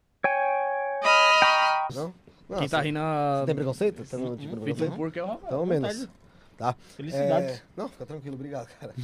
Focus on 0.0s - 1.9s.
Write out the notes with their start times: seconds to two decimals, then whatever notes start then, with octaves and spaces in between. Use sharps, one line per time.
0.24 C#5 G5 G#5
1.02 D#5 B5 F6
1.42 G5 A#5 C#6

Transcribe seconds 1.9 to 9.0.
Não? Não, Quem tá você- rindo... a- Você tem preconceito? Tem algum tipo de Feito preconceito? por que é o Rafael. Então, menos. tá? Felicidades. É, Não, fica tranquilo, obrigado, cara.